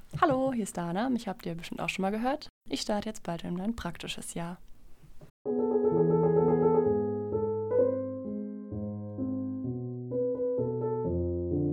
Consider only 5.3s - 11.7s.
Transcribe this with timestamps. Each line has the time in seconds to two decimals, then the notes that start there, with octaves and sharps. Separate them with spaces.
5.45 B3 G#4
5.59 A4
5.71 G#4
5.84 A4
5.91 E3
5.97 G#4
6.10 A4
6.23 G#4
6.36 B3 A4
6.48 G#4
6.62 A4
6.74 G#4
6.85 G#2
7.31 G#2 A4
7.71 B4
7.78 C4 C5
8.24 G#3
8.71 G#2
9.18 C4
9.64 B2
10.10 C4 B4
10.35 B4
10.58 B2 A4
10.81 A4
11.04 F2
11.51 D3